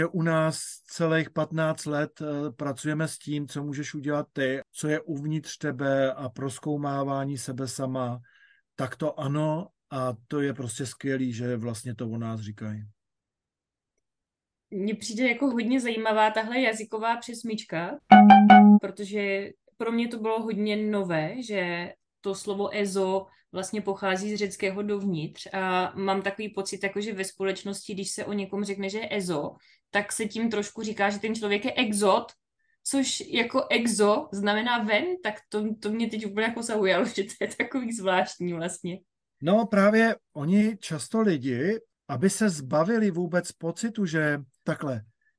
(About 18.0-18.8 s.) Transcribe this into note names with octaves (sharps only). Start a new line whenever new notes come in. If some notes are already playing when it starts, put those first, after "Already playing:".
G#3 F#5
G5
G#3 F#5